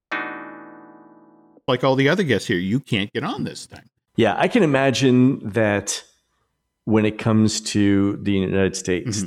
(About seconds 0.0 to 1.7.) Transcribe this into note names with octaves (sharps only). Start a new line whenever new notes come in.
B2 E3 A3 D4 D#4 F#4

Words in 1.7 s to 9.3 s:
like all the other guests here, you can't get on this thing. Yeah, I can imagine that when it comes to the United States, mm-hmm.